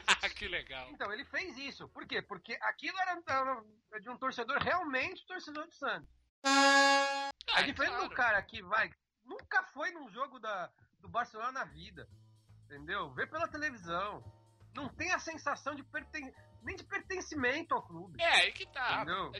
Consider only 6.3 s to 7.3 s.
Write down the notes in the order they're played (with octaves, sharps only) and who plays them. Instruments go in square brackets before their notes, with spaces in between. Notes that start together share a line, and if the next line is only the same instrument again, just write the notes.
[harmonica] C#4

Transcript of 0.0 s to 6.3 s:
fez isso. que legal. Então, ele fez isso. Por quê? Porque aquilo era era de um torcedor realmente torcedor do Santos.